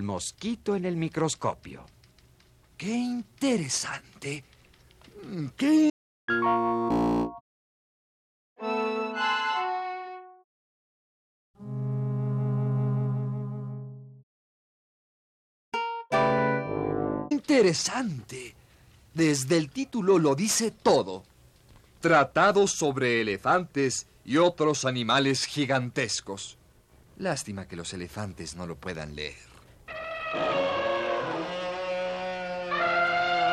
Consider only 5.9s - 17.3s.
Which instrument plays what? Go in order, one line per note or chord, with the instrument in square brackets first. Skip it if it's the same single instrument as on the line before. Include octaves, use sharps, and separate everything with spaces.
[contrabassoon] A#2 [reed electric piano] F6 G#6
[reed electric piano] F5 A#5 C#6
[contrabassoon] A#1
[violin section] A3 B3 E6
G#5 A5 C6 E6 F#6 C7
F#4
[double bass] C3 G#3
[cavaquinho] A#4
[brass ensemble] C#3 A3 B4 [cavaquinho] E4 G4 D5
[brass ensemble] G#1 D3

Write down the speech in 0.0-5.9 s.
mosquito en el microscopio. ¡Qué interesante! Mm, ¡Qué